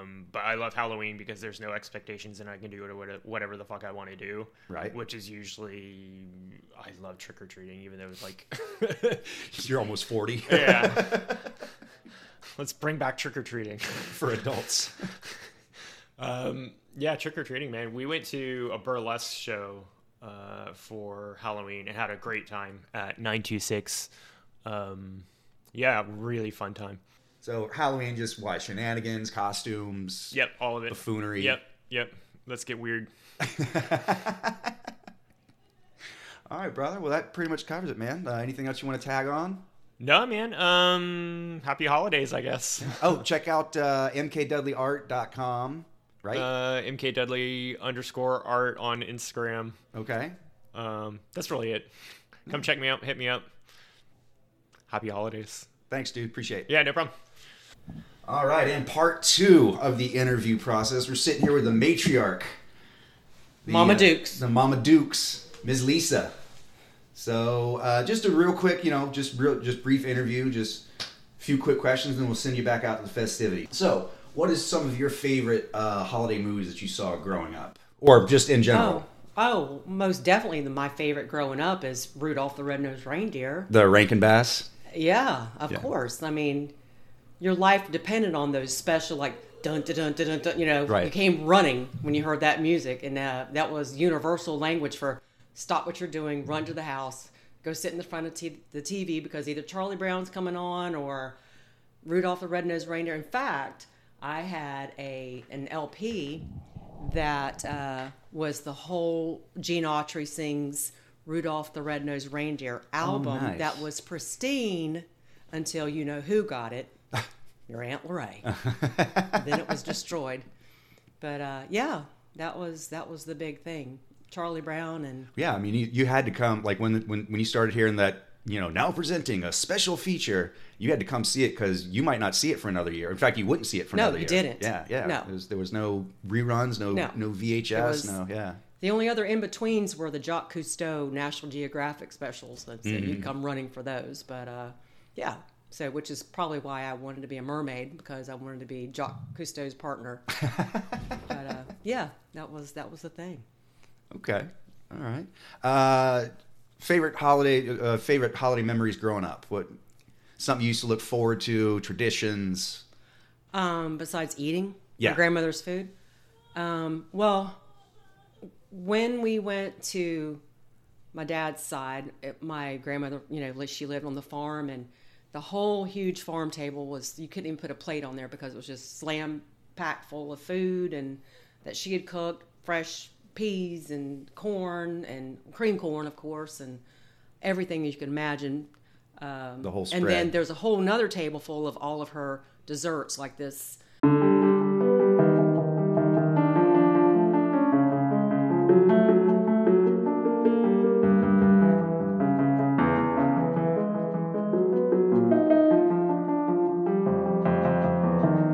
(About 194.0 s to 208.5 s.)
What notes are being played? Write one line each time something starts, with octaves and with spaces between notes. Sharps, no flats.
D3
G3
G3
G3
B3
G3
D#3
D#3
D#3
G3
D#3
D#3
D4
F3
D4
F3
A3
D4
C#4
C#3
C#3
G#3
C#3
F3
F#3
A3
F#3
A3
A3
F#3
A#3
D4
A#3
A#3
G3
A#3
G2
G2
G2
E3
E3
G2
C#3
C#3
C#3
E2
E2
C#3
E3
E3
G#3
E3
E3
G#3
F#3
B3
F#3
A#2
D#4
D#4
F3
F3
D4
D4
F3
F3
G3
F2
G3
F2
F2
F2
E2
D#3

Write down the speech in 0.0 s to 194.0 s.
Um, but I love Halloween because there's no expectations and I can do whatever, whatever the fuck I want to do. Right. Which is usually, I love trick or treating, even though it's like, You're almost forty yeah. Let's bring back trick or treating. for adults. Um, yeah, trick or treating, man. We went to a burlesque show uh, for Halloween and had a great time at 926. Um, yeah, really fun time. So Halloween, just why shenanigans, costumes. Yep, all of it. Buffoonery. Yep, yep. Let's get weird. All right, brother. Well, that pretty much covers it, man. Uh, anything else you want to tag on? No, man. Um, happy holidays, I guess. Oh, check out uh, mkdudleyart.com, right? Uh, MK Dudley underscore art on Instagram. okay. Um, that's really it. Come check me out. Hit me up. Happy holidays. Thanks, dude. Appreciate it. Yeah, no problem. All right, and part two of the interview process, we're sitting here with the matriarch, the, Mama uh, Dukes. the Mama Dukes, Ms. Lisa. So, uh, just a real quick, you know, just real, just brief interview, just a few quick questions, and we'll send you back out to the festivity. So, what is some of your favorite uh, holiday movies that you saw growing up, or just in general? Oh, oh, most definitely. The, my favorite growing up is Rudolph the Red-Nosed Reindeer. The Rankin Bass. Yeah, of Yeah. course. I mean, your life depended on those special, like dun dun dun dun dun. dun you know, Right. you came running when you heard that music, and uh, that was universal language for stop what you're doing, run to the house, go sit in the front of t- the TV because either Charlie Brown's coming on or Rudolph the Red-Nosed Reindeer. In fact, I had a an LP that uh, was the whole Gene Autry sings Rudolph the Red-Nosed Reindeer album nice. that was pristine until you know who got it. Your Aunt Lorraine. then it was destroyed. But uh, yeah, that was that was the big thing. Charlie Brown and Yeah, I mean, you, you had to come like when when when you started hearing that you know now presenting a special feature, you had to come see it because you might not see it for another year. In fact, you wouldn't see it for No, another you didn't. Yeah, yeah. No. There was, there was no reruns, no No. no, VHS, was- no. Yeah. the only other in betweens were the Jacques Cousteau National Geographic specials. And so Mm-hmm. you'd come running for those. But uh, yeah, so which is probably why I wanted to be a mermaid because I wanted to be Jacques Cousteau's partner. but uh, yeah, that was that was the thing. Okay. All right. Uh, favorite holiday uh, favorite holiday memories growing up. What something you used to look forward to? Traditions. Um, besides eating Yeah. my grandmother's food. Um, well, when we went to my dad's side, it, my grandmother, you know, she lived on the farm, and the whole huge farm table was you couldn't even put a plate on there because it was just slam packed full of food and that she had cooked fresh peas and corn and cream corn, of course, and everything you can imagine. Um, The whole spread. And then there's a whole nother table full of all of her desserts, like this